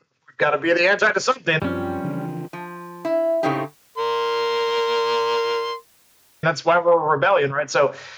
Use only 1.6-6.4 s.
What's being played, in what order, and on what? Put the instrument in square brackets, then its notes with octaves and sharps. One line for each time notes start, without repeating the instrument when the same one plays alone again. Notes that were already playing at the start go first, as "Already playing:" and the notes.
[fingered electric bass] F#2 [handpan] F3 C4 [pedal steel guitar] G3 C#4
[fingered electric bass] C#3 E3 D4
[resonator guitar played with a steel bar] F3
E4
A2 C#3 A3 C4 D#4 G4
[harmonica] A#4 C6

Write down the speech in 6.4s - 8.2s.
That's why we're a rebellion, right? So,